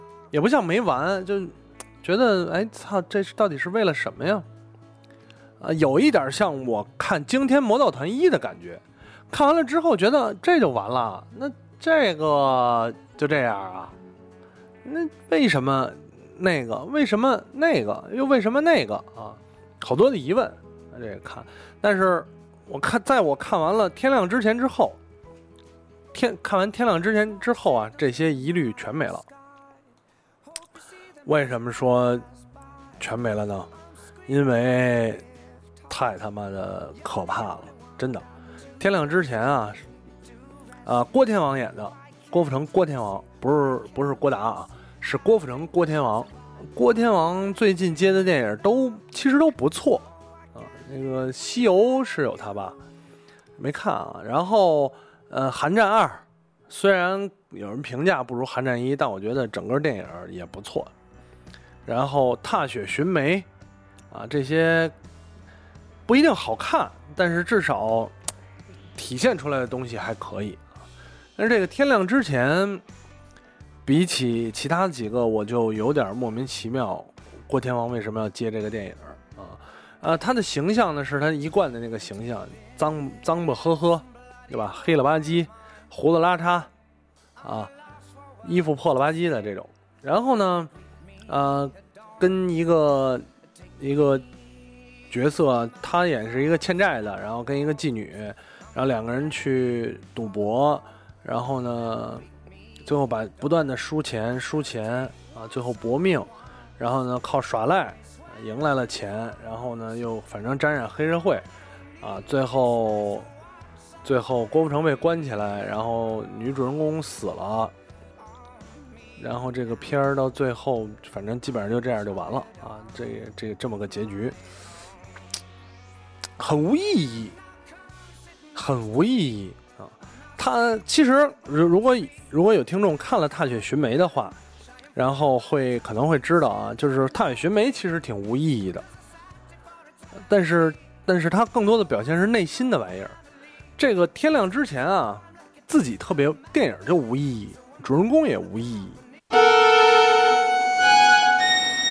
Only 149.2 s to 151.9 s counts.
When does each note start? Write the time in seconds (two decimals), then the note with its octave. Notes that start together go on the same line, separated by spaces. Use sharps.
149.33 A4 A#4 F#5
150.79 G#5 F#6
151.40 A#6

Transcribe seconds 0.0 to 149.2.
也不像没完，就觉得哎操，这是到底是为了什么呀？啊，有一点像我看《惊天魔盗团一》的感觉，看完了之后觉得这就完了，那这个就这样啊？那为什么那个？为什么那个？又为什么那个啊？好多的疑问，这个看，但是我看，在我看完了《天亮之前》之后，天看完《天亮之前》之后啊，这些疑虑全没了。为什么说全没了呢？因为太他妈的可怕了，真的。天亮之前啊，啊，郭天王演的，郭富城，郭天王不是不是郭达啊，是郭富城，郭天王。郭天王最近接的电影都其实都不错啊，那个《西游》是有他吧？没看啊。然后呃，《寒战二》虽然有人评价不如《寒战一》，但我觉得整个电影也不错。然后《踏雪寻梅》啊，这些不一定好看，但是至少体现出来的东西还可以。但是这个天亮之前，比起其他几个，我就有点莫名其妙。郭天王为什么要接这个电影啊？呃，他的形象呢是他一贯的那个形象，脏脏不呵呵，对吧？黑了吧唧，胡子拉碴，啊，衣服破了吧唧的这种。然后呢，呃，跟一个一个角色，他演是一个欠债的，然后跟一个妓女，然后两个人去赌博，然后呢，最后把不断的输钱输钱啊，最后搏命，然后呢靠耍赖赢来了钱，然后呢又反正沾染黑社会，啊，最后最后郭富城被关起来，然后女主人公死了。然后这个片儿到最后，反正基本上就这样就完了啊！这这这么个结局，很无意义，很无意义！他其实如如果如果有听众看了《踏雪寻梅》的话，然后会可能会知道啊，就是《踏雪寻梅》其实挺无意义的，但是但是它更多的表现是内心的玩意儿。这个天亮之前啊，自己特别电影就无意义，主人公也无意义